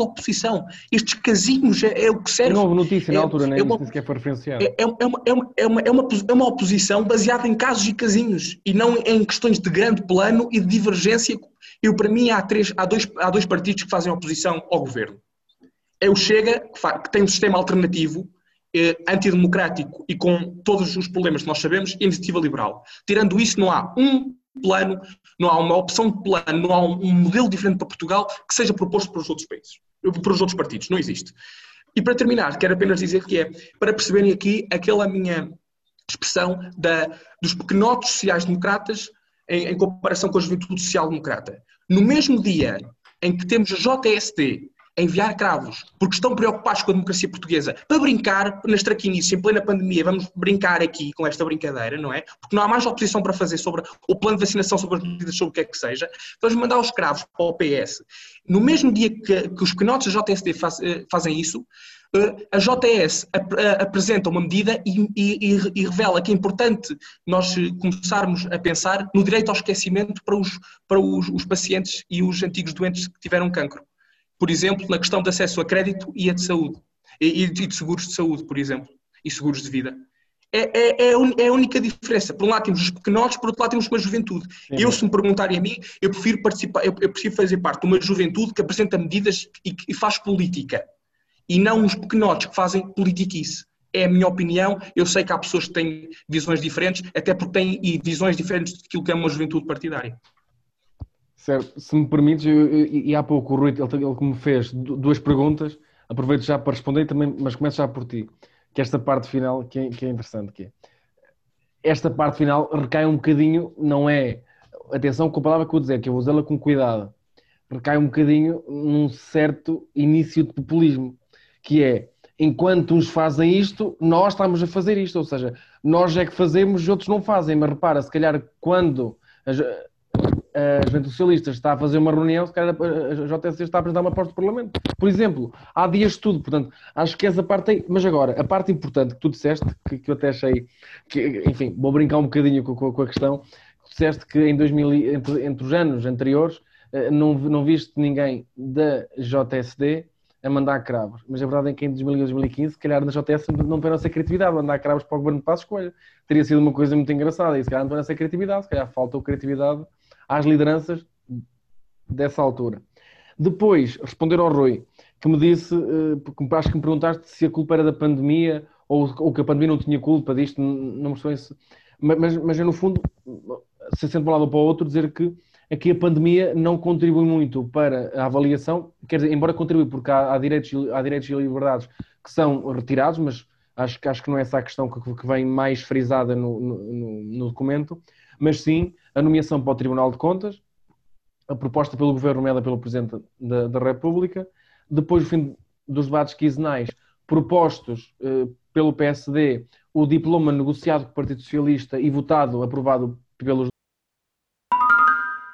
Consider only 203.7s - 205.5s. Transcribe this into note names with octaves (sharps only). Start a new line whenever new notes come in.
B5
D#6
F6
D#6
G6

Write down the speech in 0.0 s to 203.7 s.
de oposição. Estes casinhos é, é o que serve. Não houve notícia na altura, nem é uma, sequer foi referenciado. É, é, uma, é, uma, é, uma, é, uma, é uma oposição baseada em casos e casinhos e não em questões de grande plano e de divergência. Eu, para mim, há, três, há, dois, há dois partidos que fazem oposição ao governo. É o Chega, que, faz, que tem um sistema alternativo, eh, antidemocrático e com todos os problemas que nós sabemos, e a iniciativa liberal. Tirando isso, não há um plano, não há uma opção de plano, não há um modelo diferente para Portugal que seja proposto para os outros países, para os outros partidos. Não existe. E para terminar, quero apenas dizer que é, para perceberem aqui aquela minha expressão da, dos pequenotes sociais-democratas em, em, comparação com a juventude social-democrata. No mesmo dia em que temos a JSD enviar cravos, porque estão preocupados com a democracia portuguesa, para brincar nas traquinices em plena pandemia, vamos brincar aqui com esta brincadeira, não é? Porque não há mais oposição para fazer sobre o plano de vacinação, sobre as medidas, sobre o que é que seja. Vamos mandar os cravos para o PS. No mesmo dia que, que os pequenotes da JSD faz, eh, fazem isso, eh, a eh, apresenta uma medida e, e, e, revela que é importante nós começarmos a pensar no direito ao esquecimento para os, para os, os pacientes e os antigos doentes que tiveram cancro por exemplo, na questão de acesso a crédito e a de saúde, e, de seguros de saúde, por exemplo, e seguros de vida. É, é, é, a única diferença. Por um lado temos os pequenotes, por outro lado temos uma juventude. Sim. Eu, se me perguntarem a mim, eu prefiro participar, eu, eu prefiro fazer parte de uma juventude que apresenta medidas e que faz política. E não os pequenotes que fazem politiquice. É a minha opinião. Eu sei que há pessoas que têm visões diferentes, até porque têm visões diferentes daquilo que é uma juventude partidária. Certo, se me permites, eu, eu, e há pouco o Rui, ele, ele que me fez duas perguntas, aproveito já para responder também, mas começo já por ti, que esta parte final que é, que é interessante, que é, esta parte final recai um bocadinho, não é, atenção com a palavra que eu vou dizer, que eu vou usá-la com cuidado, recai um bocadinho num certo início de populismo, que é, enquanto uns fazem isto, nós estamos a fazer isto, ou seja, nós é que fazemos, os outros não fazem, mas repara, se calhar quando a Juventude Socialista está a fazer uma reunião, se calhar a JSC está a apresentar uma proposta do Parlamento. Por exemplo, há dias de tudo, portanto, acho que essa parte aí. Mas agora, a parte importante que tu disseste, que, que eu até achei, que, enfim, vou brincar um bocadinho com, com, com a questão, tu disseste que em 2000, entre, entre os anos anteriores, eh, não, não viste ninguém da JSD a mandar cravos. Mas a verdade é que em 2015, se calhar na JS não tiveram essa criatividade, mandar cravos para o governo de Passos Coelho. Teria sido uma coisa muito engraçada e se calhar não tiveram essa criatividade, se calhar faltou criatividade às lideranças dessa altura. Depois, responder ao Rui, que me disse, uh, acho que me perguntaste se a culpa era da pandemia ou, ou que a pandemia não tinha culpa disto, não me estou mas, mas, eu no fundo, se sendo de um lado para o outro, dizer que aqui a pandemia não contribui muito para a avaliação, quer dizer, embora contribui porque há, há, direitos, há direitos e liberdades que são retirados, mas acho, acho que não é essa a questão que, que vem mais frisada no, no, no documento, mas sim a nomeação para o Tribunal de Contas, a proposta pelo Governo, nomeada pelo Presidente da, da República, depois o fim dos debates quinzenais propostos eh, pelo PSD, o diploma negociado com o Partido Socialista e votado, aprovado pelos